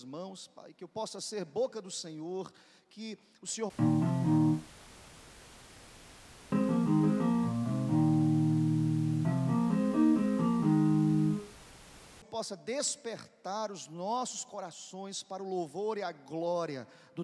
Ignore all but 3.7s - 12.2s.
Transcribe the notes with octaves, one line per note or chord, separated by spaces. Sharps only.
A#2 D#3
C3 F3
A#2 D#3
G#3 C4
F3 A#3
D#3 G#3
G#3 C4
F3 A#3
A#2
G#2 C3
A#2 D#3
C3 F3
F3 A#3
G#3 C4
A#3 D#4
G#3 C4
F3 A#3
D#3 G#3